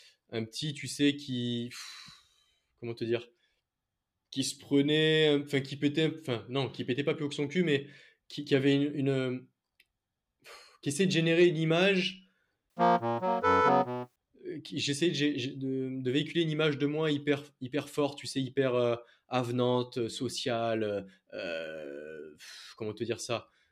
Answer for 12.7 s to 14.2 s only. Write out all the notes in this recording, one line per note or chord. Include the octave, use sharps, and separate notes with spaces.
F3 A#3
A#2
F#3 A#3
F#2 A4 B4
C#3 F#3 B3
B2